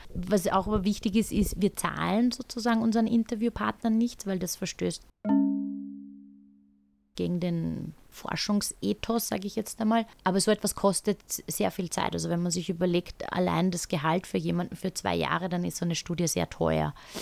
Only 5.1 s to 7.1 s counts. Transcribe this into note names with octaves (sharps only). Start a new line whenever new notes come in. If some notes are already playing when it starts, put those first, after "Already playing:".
G#3 C#4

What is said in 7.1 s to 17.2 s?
gegen den Forschungsethos, sage ich jetzt einmal. Aber so etwas kostet sehr viel Zeit. Also wenn man sich überlegt, allein das Gehalt für jemanden für zwei Jahre, dann ist so eine Studie sehr teuer.